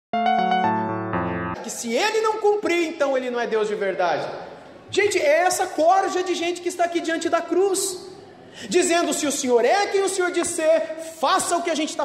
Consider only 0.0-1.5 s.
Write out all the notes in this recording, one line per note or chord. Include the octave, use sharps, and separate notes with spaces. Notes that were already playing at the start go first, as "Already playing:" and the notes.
A3 F5
F#5
F#3 F#5
F#5
A2 A5
A2
F2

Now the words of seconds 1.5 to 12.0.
Porque se ele não cumprir, então ele não é Deus de verdade. Gente, é essa corja de gente que está aqui diante da cruz. Dizendo: se o Senhor é quem o Senhor disser, faça o que a gente está